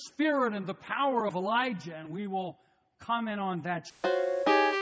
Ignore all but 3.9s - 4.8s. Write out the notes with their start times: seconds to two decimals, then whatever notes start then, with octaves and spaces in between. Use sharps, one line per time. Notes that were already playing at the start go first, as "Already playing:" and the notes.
4.04 F4 F#4 C5 C#5
4.46 D#4 G4 G#4 G#5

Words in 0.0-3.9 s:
spirit and the power of Elijah, and we will comment on that